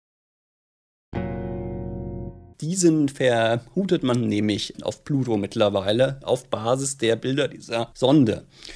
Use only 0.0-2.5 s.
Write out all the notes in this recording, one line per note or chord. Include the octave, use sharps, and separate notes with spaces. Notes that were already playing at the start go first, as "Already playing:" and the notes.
F1 A#2 F#3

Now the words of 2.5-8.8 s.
Diesen verhutet man nämlich auf Pluto mittlerweile auf Basis der Bilder dieser Sonde.